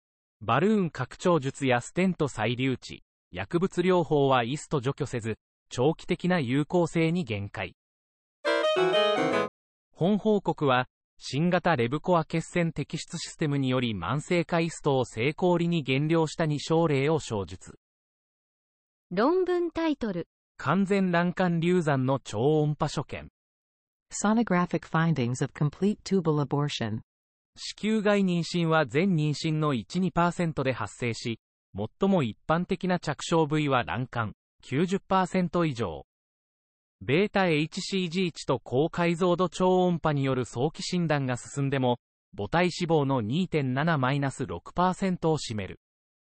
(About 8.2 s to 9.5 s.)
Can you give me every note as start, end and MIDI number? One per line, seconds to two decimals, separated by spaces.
8.45 8.61 64
8.45 8.61 70
8.45 8.61 72
8.45 8.61 74
8.62 8.72 75
8.76 8.91 52
8.76 8.91 53
8.76 8.91 64
8.76 8.91 66
8.93 9.12 56
8.93 9.12 57
8.93 9.12 68
8.93 9.12 75
9.16 9.30 48
9.16 9.30 51
9.16 9.30 52
9.16 9.30 60
9.16 9.30 78
9.31 9.41 45
9.31 9.41 52
9.31 9.41 56
9.31 9.41 59